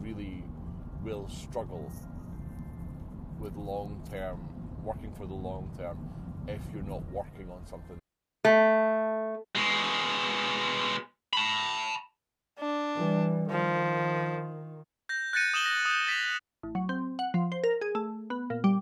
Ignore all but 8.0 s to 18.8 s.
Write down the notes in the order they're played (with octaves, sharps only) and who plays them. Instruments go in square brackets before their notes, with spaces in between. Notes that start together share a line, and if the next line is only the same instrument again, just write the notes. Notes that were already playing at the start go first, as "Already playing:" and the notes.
[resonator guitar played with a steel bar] A3
[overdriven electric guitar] B2 G#3
A5 B5
[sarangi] D4
[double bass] E3 G3
[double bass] D#3 [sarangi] F3
[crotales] G6 A#6
F#6 G6 A6 A#6 C#7 D#7
D#6 E7 F#7 G7
A#6
D#6 G6
A6 B6 D#7 F7
[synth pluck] A1
F#3
C4
F#5
F3
C5
A#4
G#4
A3
B3
A#2
G3